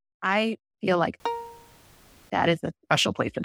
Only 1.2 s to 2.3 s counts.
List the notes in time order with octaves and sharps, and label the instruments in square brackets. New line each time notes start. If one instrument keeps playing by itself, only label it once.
[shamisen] A#4